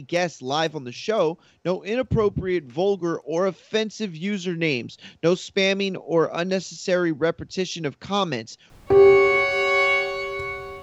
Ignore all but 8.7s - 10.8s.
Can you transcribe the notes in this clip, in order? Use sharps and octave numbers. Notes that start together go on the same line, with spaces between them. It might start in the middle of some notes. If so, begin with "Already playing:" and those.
G4 C#5 F#5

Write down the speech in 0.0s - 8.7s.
guest live on the show. No inappropriate, vulgar, or offensive usernames. No spamming or unnecessary repetition of comments.